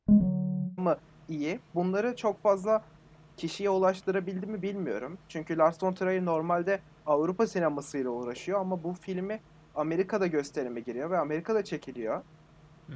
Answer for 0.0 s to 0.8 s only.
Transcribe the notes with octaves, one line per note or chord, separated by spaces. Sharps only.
G#3
D3 F#3